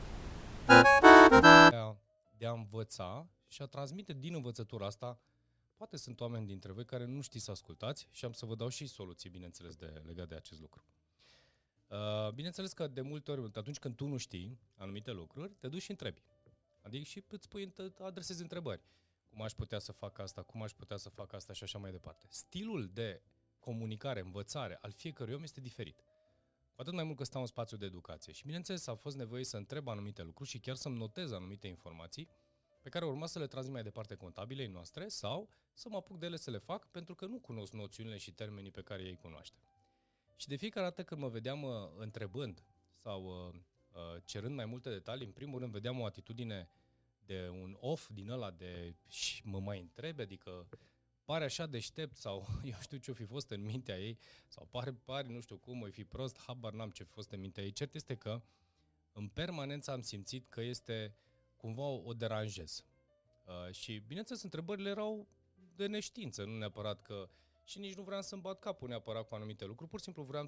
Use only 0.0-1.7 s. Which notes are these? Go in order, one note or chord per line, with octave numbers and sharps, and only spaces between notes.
A#2 C4 B4 G#5 F6
C#5 G#5
D#4 E4 F#4 A4 F#5
D2 C4 A#4
E3 D4 E4 E6 G6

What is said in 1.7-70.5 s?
a, de a învăța și a transmite din învățătura asta Poate sunt oameni dintre voi care nu știți să ascultați și am să vă dau și soluții, bineînțeles, de, legat de acest lucru. Uh, bineînțeles că de multe ori, atunci când tu nu știi anumite lucruri, te duci și întrebi. Adică și îți pui, adresezi întrebări. Cum aș putea să fac asta, cum aș putea să fac asta și așa mai departe. Stilul de comunicare, învățare al fiecărui om este diferit. Cu atât mai mult că stau în spațiu de educație. Și bineînțeles a fost nevoie să întreb anumite lucruri și chiar să-mi notez anumite informații pe care urma să le transmit mai departe contabilei noastre sau să mă apuc de ele să le fac pentru că nu cunosc noțiunile și termenii pe care ei cunoaște. Și de fiecare dată când mă vedeam uh, întrebând sau uh, uh, cerând mai multe detalii, în primul rând vedeam o atitudine de un off din ăla de și mă mai întrebe, adică pare așa deștept sau eu știu ce-o fi fost în mintea ei sau pare, pare nu știu cum, o fi prost, habar n-am ce fi fost în mintea ei. Cert este că în permanență am simțit că este cumva o deranjez. Uh, și, bineînțeles, întrebările erau de neștiință, nu neapărat că... Și nici nu vreau să-mi bat capul neapărat cu anumite lucruri, pur și simplu vreau